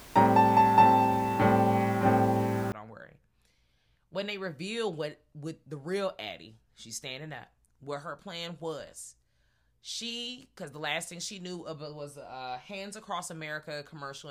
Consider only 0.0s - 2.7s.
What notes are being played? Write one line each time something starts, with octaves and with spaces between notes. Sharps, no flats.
A2 G3 C4 A#5
A5
A5
A2 G3 C4 A5
A2 G3 C4
A2 G3 C4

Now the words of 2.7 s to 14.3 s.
Don't worry. When they reveal what with the real Addie, she's standing up. What her plan was, she because the last thing she knew of it was a Hands Across America commercial